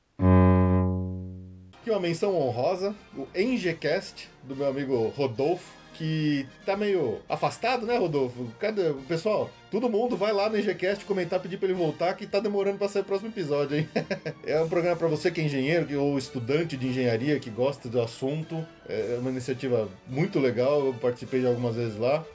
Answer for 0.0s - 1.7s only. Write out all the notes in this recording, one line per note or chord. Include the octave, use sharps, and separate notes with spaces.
F#2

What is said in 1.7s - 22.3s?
Aqui uma menção honrosa, o NGCast, do meu amigo Rodolfo, que tá meio afastado, né, Rodolfo? Cadê? Pessoal, todo mundo vai lá no NGCast comentar, pedir pra ele voltar, que tá demorando pra sair o próximo episódio, hein? é um programa pra você que é engenheiro ou estudante de engenharia, que gosta do assunto. É uma iniciativa muito legal, eu participei de algumas vezes lá.